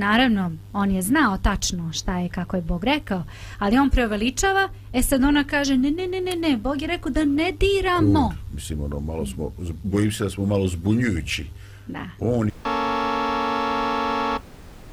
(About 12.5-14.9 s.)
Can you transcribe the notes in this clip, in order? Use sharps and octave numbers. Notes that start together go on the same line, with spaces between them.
A#3 C#4 A4